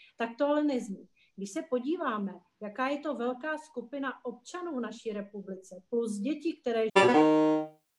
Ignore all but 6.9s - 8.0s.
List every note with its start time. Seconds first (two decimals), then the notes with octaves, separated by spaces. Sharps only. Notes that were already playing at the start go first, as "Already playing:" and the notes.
6.96 G3
7.02 B2
7.08 B3
7.14 D#3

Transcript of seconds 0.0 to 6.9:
Tak to ale nezní. Když se podíváme, jaká je to velká skupina občanů v naší republice, plus děti, které